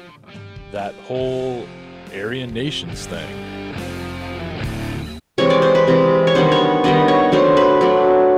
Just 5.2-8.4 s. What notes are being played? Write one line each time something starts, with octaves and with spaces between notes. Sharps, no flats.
C3 E3 G#3 C#5
D5
C5
B4
C3 E3 G#3
C#5
D#3 G3 B3 D4 C5
C#5
D#3 G3 B3 D4 D#5
C#5
F#3 A3 D4 C5
B4
F#3 A3 D4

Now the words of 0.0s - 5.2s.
That whole Aryan Nations thing.